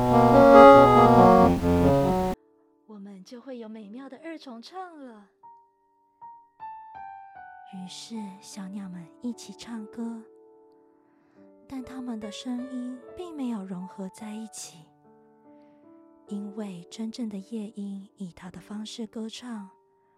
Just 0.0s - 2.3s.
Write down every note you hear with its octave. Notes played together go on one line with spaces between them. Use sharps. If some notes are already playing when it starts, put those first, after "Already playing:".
Already playing: B2
A#3
C#4
G#4
B2
A#3
F#3
F2
F2
C#3
F#3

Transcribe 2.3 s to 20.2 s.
我们就会有美妙的二重唱了。于是，小鸟们一起唱歌，但它们的声音并没有融合在一起。因为真正的夜莺以它的方式歌唱，